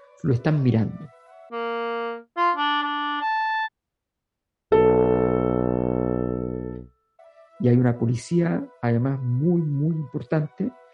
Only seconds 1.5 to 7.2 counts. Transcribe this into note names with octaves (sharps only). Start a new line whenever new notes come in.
A#3
F4
D4
D4
A5
B1 A4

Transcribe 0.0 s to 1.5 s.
lo están mirando.